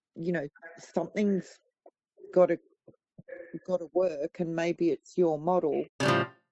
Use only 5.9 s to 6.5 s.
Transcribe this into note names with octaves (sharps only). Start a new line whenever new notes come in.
A2 C#3 F3 G3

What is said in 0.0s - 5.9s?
you know, something's got to got to work, and maybe it's your model.